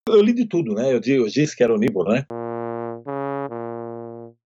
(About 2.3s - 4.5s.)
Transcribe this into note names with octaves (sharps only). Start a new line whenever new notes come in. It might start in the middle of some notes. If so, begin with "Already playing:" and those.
Already playing: A#2
C#3
A#2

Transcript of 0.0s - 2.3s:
Eu li de tudo, né? Eu disse que era onívoro, né?